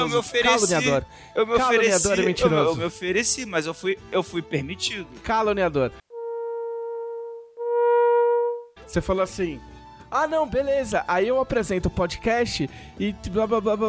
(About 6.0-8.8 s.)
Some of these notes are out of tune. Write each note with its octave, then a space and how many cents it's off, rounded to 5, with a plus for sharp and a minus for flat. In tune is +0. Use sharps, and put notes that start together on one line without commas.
A#4 -5
A#4 +35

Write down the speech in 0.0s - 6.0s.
Eu me ofereci. Caluniador. Eu me Caluniador ofereci. e eu, mentiroso. eu me ofereci, mas eu fui, eu fui permitido. Caluniador.